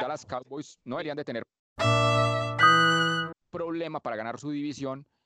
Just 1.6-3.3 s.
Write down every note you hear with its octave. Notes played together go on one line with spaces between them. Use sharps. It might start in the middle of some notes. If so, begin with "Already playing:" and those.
A#2 D4 E5
E3 D#6 F#6 G6 B6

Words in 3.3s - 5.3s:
problema para ganar su división,